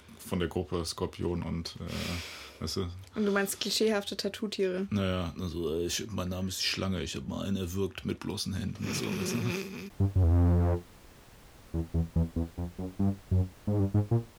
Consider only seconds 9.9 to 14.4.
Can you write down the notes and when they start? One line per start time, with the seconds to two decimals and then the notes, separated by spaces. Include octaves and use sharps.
10.00 G2
10.16 F#2
10.23 E2
10.31 F2
11.74 E2
11.94 E2
12.16 E2
12.36 E2
12.58 F2
12.79 F#2
12.99 G2
13.31 F#2
13.67 G#2
13.79 G2
13.94 G#2
14.11 A#2